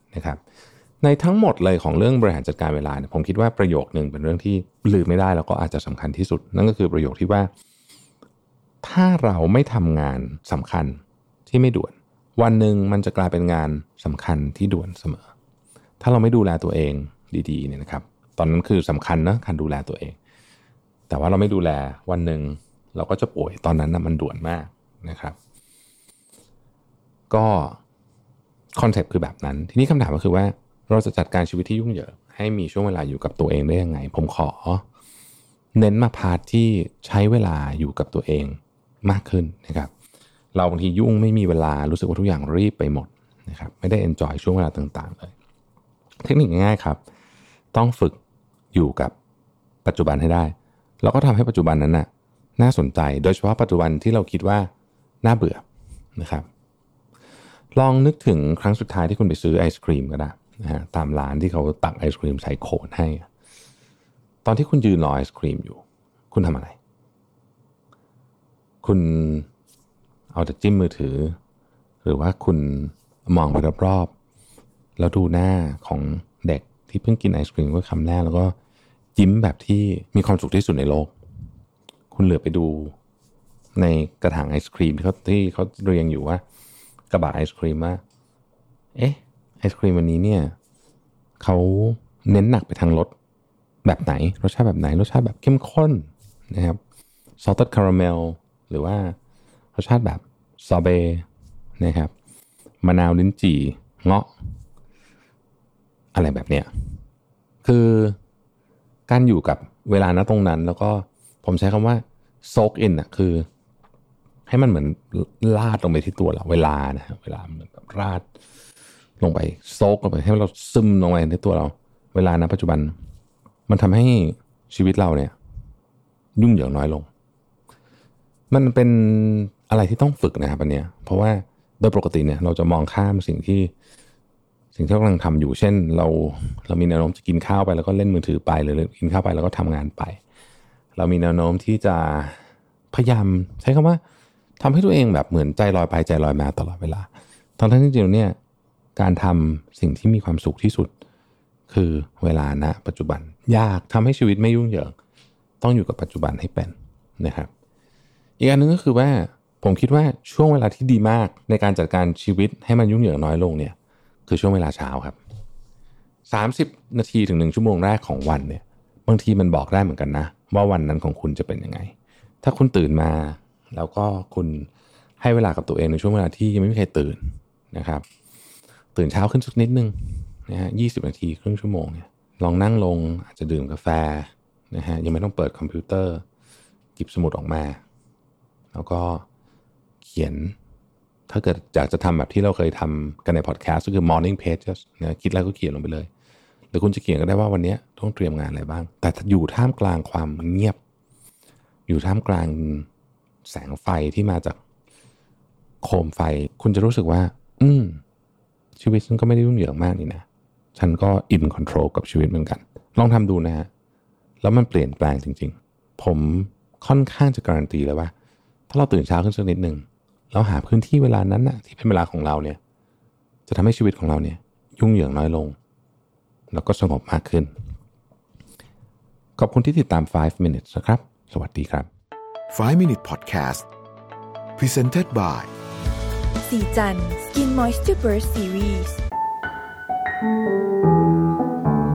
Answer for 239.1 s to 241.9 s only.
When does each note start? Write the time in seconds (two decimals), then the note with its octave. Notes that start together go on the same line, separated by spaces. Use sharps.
239.12 A5
239.43 F#6
239.89 F#5
240.06 A#6
240.21 A3
240.46 G3
240.83 E2
241.39 B3
241.65 D2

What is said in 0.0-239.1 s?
นะครับในทั้งหมดเลยของเรื่องบริหารจัดการเวลาเนี่ยผมคิดว่าประโยคหนึ่งเป็นเรื่องที่ลืมไม่ได้แล้วก็อาจจะสำคัญที่สุด นั่นก็คือประโยคที่ว่าถ้าเราไม่ทำงานสำคัญที่ไม่ด่วนวันหนึ่งมันจะกลายเป็นงานสำคัญที่ด่วนเสมอถ้าเราไม่ดูแลตัวเองดีๆเนี่ยนะครับตอนนั้นคือสำคัญนะการดูแลตัวเองแต่ว่าเราไม่ดูแลวันหนึ่งเราก็จะป่วยตอนนั้นนะมันด่วนมากนะครับก็ concept คือแบบนั้น ทีนี้คำถามก็คือว่า เราจะจัดการชีวิตที่ยุ่งเหยิงให้มีช่วงเวลาอยู่กับตัวเองได้ยังไง ผมขอ เน้นมา part ที่ ใช้เวลาอยู่กับตัวเองมากขึ้นนะครับเราบางทียุ่งไม่มีเวลารู้สึกว่าทุกอย่างรีบไปหมดนะครับ ไม่ได้เอนจอยช่วงเวลาต่างๆเลยเทคนิคง่ายๆครับต้องฝึกอยู่กับปัจจุบันให้ได้แล้วก็ทำให้ปัจจุบันนั้นน่ะน่าสนใจ โดยเฉพาะปัจจุบันที่เราคิดว่าน่าเบื่อนะครับลองนึกถึงครั้งสุดท้ายที่คุณไปซื้อไอศครีมก็ได้นะฮะตามร้านที่เขาตักไอศครีมใส่โคนให้ตอนที่คุณยืนรอไอศครีมอยู่คุณทำอะไรคุณเอาแต่จิ้มมือถือหรือว่าคุณมองไปรอบๆแล้วดูหน้าของเด็ก ที่เพิ่งกินไอศครีมก็คำแรกแล้วก็ยิ้มแบบที่มีความสุขที่สุดในโลกคุณเหลือไปดูในกระถางไอศครีมที่เขาที่เขาเรียงอยู่ว่ากระบะไอศครีมว่าเอ๊ะไอศครีมวันนี้เนี่ยเขาเน้นหนักไปทางรสแบบไหนรสชาติแบบไหนรสชาติแบบเข้มข้นนะครับ salted caramel หรือว่ารสชาติแบบซอเบนะครับมะนาวลิ้นจี่เงาะอะไรแบบเนี้ยคือการอยู่กับเวลาณตรงนั้น แล้วก็ผมใช้คำว่า soak in อะคือ ให้มันเหมือนลาดลงไปที่ตัวเราเวลานะเวลาเหมือนแบบราดลงไปโซกลงไปให้เราซึมลงไปในตัวเราเวลานะปัจจุบันมันทำให้ชีวิตเราเนี่ยยุ่งเหยิงน้อยลงมันเป็นอะไรที่ต้องฝึกนะครับอันเนี้ยเพราะว่าโดยปกติเนี่ย เราจะมองข้ามสิ่งที่สิ่งที่เรากำลังทำอยู่ เช่น เราเรามีแนวโน้มจะกินข้าวไปแล้วก็เล่นมือถือไป หรือกินข้าวไปแล้วก็ทำงานไปเรามีแนวโน้มที่จะพยายามใช้คำว่าทำให้ตัวเองแบบเหมือนใจลอยไปใจลอยมาตลอดเวลาทั้งทั้งที่จริงๆเนี่ยการทำสิ่งที่มีความสุขที่สุดคือเวลาณปัจจุบันยากทำให้ชีวิตไม่ยุ่งเหยิงต้องอยู่กับปัจจุบันให้เป็นนะครับอีกอันนึงก็คือว่าผมคิดว่าช่วงเวลาที่ดีมากในการจัดการชีวิตให้มันยุ่งเหยิงน้อยลงเนี่ยคือช่วงเวลาเช้าครับ 30 นาทีถึงหนึ่งชั่วโมงแรกของวันเนี่ย บางทีมันบอกได้เหมือนกันนะ ว่าวันนั้นของคุณจะเป็นยังไงถ้าคุณตื่นมาแล้วก็คุณให้เวลากับตัวเองในช่วงเวลาที่ยังไม่มีใครตื่นนะครับตื่นเช้าขึ้นสักนิดนึงนะฮะยีนาทีครึ่งชั่วโมงเนี่ยลองนั่งลงอาจจะดื่มกาแฟนะฮะยังไม่ต้องเปิดคอมพิวเตอร์หยิบสมุดออกมาแล้วก็เขียน ถ้าเกิดอยากจะทำแบบที่เราเคยทำกันในพอดแคสต์ก็คือ morning pages นะคิดแล้วก็เขียนลงไปเลย หรือคุณจะเขียนก็ได้ว่าวันนี้ต้องเตรียมงานอะไรบ้าง แต่อยู่ท่ามกลางความเงียบอยู่ท่ามกลางแสงไฟที่มาจากโคมไฟคุณจะรู้สึกว่าอืมชีวิตฉันก็ไม่ได้ยุ่งเหยิงมากนี่นะ ฉันก็ in control กับชีวิตเหมือนกัน ลองทำดูนะฮะแล้วมันเปลี่ยนแปลงจริง ๆ ผมค่อนข้างจะการันตีเลยว่าถ้าเราตื่นเช้าขึ้นสักนิดหนึ่งเราหาพื้นที่เวลานั้นนะที่เป็นเวลาของเราเนี่ยจะทำให้ชีวิตของเราเนี่ยยุ่งเหยิงน้อยลงแล้วก็สงบมากขึ้น ขอบคุณที่ติดตาม 5 minutes นะครับ สวัสดีครับ 5 Minute Podcast Presented by สีจัน Skin Moisture Burst Series